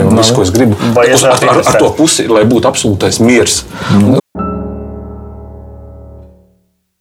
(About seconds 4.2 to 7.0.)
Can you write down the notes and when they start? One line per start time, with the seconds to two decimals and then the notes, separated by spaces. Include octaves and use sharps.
4.35 D1 F#2 G#3 E6